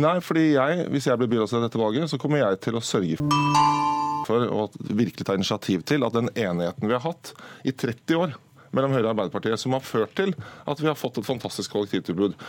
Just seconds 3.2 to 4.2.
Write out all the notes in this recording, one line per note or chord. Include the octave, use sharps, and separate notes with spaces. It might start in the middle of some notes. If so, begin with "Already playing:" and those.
Already playing: D3
B5 D6
A5 C6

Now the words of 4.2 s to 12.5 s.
for og virkelig ta initiativ til at den enigheten vi har hatt i 30 år mellom Høyre og Arbeiderpartiet, som har ført til at vi har fått et fantastisk kollektivtilbud.